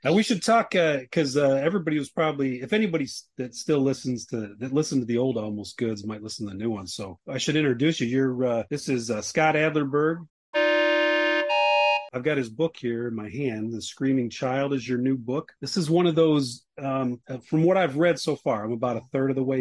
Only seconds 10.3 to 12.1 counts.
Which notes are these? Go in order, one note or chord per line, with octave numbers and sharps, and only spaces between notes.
D#4 F4 D5
G#5 A#5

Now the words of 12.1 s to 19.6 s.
I've got his book here in my hand. The Screaming Child is your new book. This is one of those. Um, uh, from what I've read so far, I'm about a third of the way